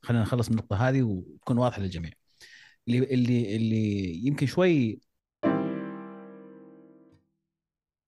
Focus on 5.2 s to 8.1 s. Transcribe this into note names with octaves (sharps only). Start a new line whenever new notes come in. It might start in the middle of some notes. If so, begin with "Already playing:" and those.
D#3 E3 G3 C4 E4 D5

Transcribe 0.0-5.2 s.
خلينا نخلص من النقطة هذه وتكون واضحة للجميع. اللي اللي اللي يمكن شوي